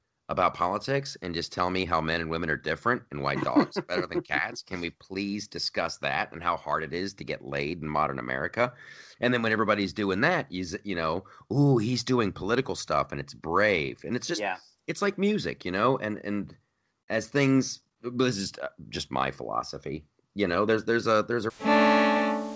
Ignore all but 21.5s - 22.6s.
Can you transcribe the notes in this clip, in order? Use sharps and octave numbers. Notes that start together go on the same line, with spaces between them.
A3 C#4 D4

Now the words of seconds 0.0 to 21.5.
about politics and just tell me how men and women are different and why dogs are better than cats? Can we please discuss that and how hard it is to get laid in modern America? And then when everybody's doing that, you, you know, ooh, he's doing political stuff and it's brave. And it's just, yeah. it's like music, you know? And, and as things, this is uh, just my philosophy you know there's there's a there's a